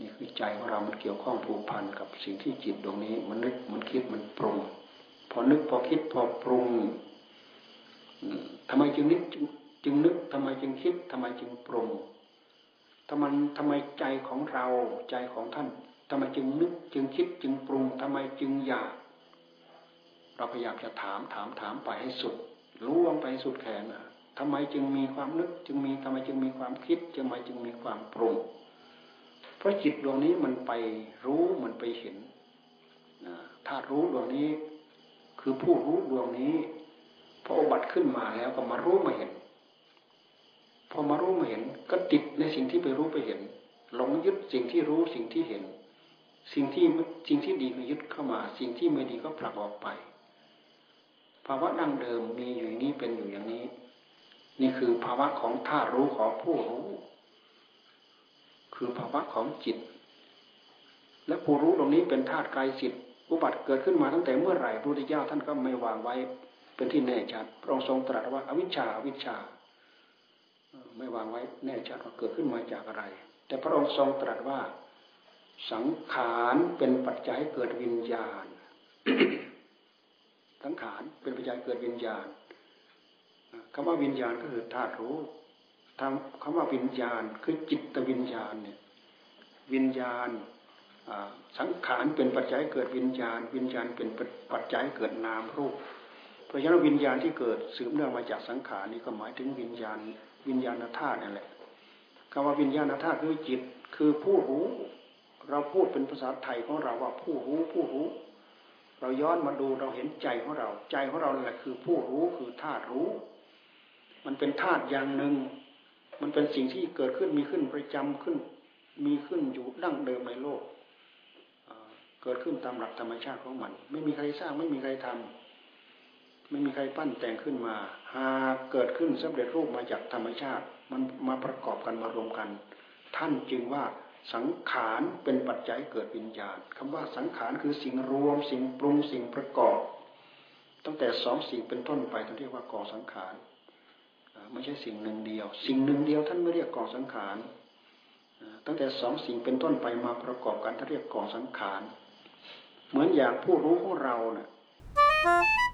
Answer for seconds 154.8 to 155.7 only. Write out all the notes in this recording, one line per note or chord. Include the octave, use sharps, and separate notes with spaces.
D5
D#5
F4
A5
B5